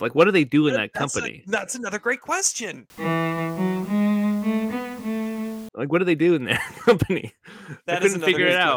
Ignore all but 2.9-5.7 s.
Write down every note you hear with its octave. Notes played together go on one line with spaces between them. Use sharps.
E3
F#3
G#3
A3
B3
A3